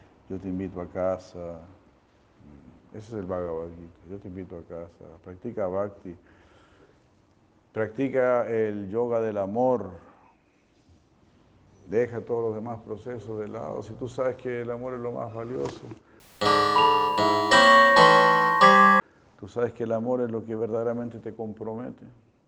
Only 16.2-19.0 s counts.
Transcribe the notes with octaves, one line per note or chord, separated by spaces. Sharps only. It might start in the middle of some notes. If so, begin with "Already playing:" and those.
G#2 D3
A4 B5 F7
G#2 E4
A#3 C4 E4 C#5 C#6 G6 A#6
D#3 E3 A3 A5 C6
G3 C5 D6 G#6 B6